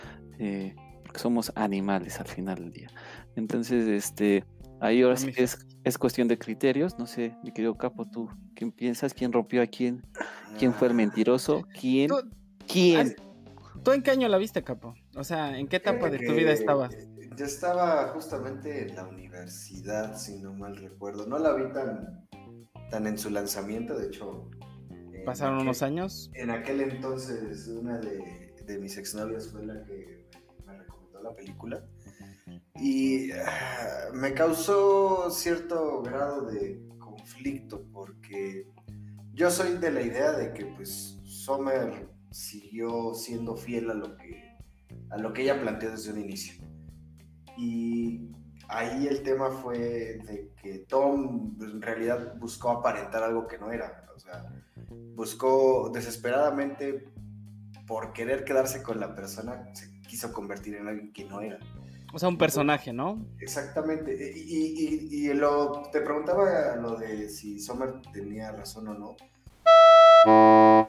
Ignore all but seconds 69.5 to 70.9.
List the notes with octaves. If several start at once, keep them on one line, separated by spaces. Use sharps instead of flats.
E5
A2